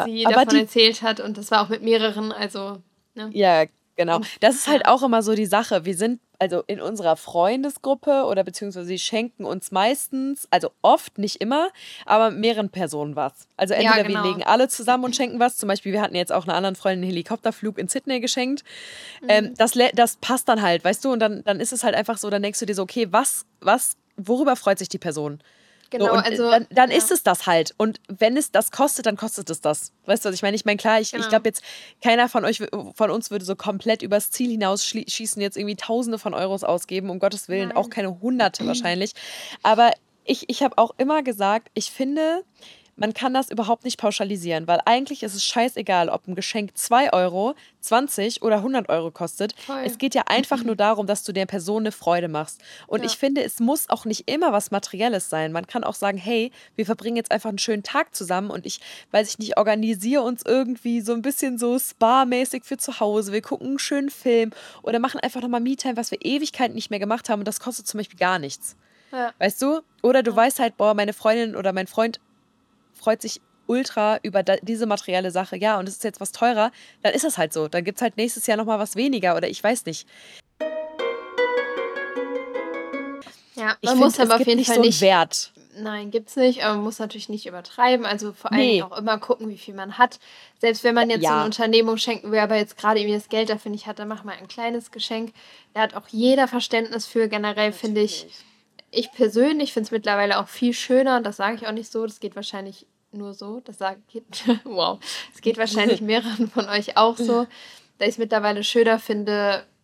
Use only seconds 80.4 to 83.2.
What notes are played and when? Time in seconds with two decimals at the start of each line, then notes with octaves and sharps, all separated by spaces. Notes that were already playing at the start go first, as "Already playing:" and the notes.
80.60 D#4 D#5
80.99 F#4 A#4 C5
81.38 D#4 B4
81.57 C#5
81.77 F#4 A#4 C5
81.96 C#5
82.15 C#4 B4
82.35 C5
82.54 E4 G#4 B4 C5
82.74 C#5
82.93 C#4 C#5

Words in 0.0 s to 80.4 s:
sie Aber davon erzählt hat und das war auch mit mehreren, also. Ne? Ja, Genau. Das ist halt auch immer so die Sache. Wir sind also in unserer Freundesgruppe oder beziehungsweise sie schenken uns meistens, also oft, nicht immer, aber mehreren Personen was. Also entweder ja, genau. wir legen alle zusammen und schenken was. Zum Beispiel, wir hatten jetzt auch einer anderen Freundin einen Helikopterflug in Sydney geschenkt. Mhm. Ähm, das, das passt dann halt, weißt du? Und dann, dann ist es halt einfach so, dann denkst du dir so, okay, was, was, worüber freut sich die Person? Genau, so, also dann, dann ja. ist es das halt. Und wenn es das kostet, dann kostet es das. Weißt du, was ich meine? Ich meine, klar, ich, genau. ich glaube jetzt, keiner von euch, von uns würde so komplett übers Ziel hinaus schießen, jetzt irgendwie Tausende von Euros ausgeben, um Gottes Willen, Nein. auch keine Hunderte wahrscheinlich. Aber ich, ich habe auch immer gesagt, ich finde, man kann das überhaupt nicht pauschalisieren, weil eigentlich ist es scheißegal, ob ein Geschenk 2 Euro, 20 oder 100 Euro kostet. Voll. Es geht ja einfach nur darum, dass du der Person eine Freude machst. Und ja. ich finde, es muss auch nicht immer was Materielles sein. Man kann auch sagen, hey, wir verbringen jetzt einfach einen schönen Tag zusammen und ich, weiß ich nicht, organisiere uns irgendwie so ein bisschen so Spa-mäßig für zu Hause. Wir gucken einen schönen Film oder machen einfach nochmal Me-Time, was wir Ewigkeiten nicht mehr gemacht haben und das kostet zum Beispiel gar nichts. Ja. Weißt du? Oder du ja. weißt halt, boah, meine Freundin oder mein Freund freut sich ultra über diese materielle Sache. Ja, und es ist jetzt was teurer, dann ist es halt so. Dann gibt es halt nächstes Jahr nochmal was weniger oder ich weiß nicht.